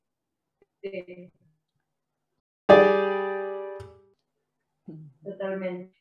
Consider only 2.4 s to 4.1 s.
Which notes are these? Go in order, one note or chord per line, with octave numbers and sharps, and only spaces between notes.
G3 G4 G#4 D5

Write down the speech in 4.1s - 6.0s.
Totalmente.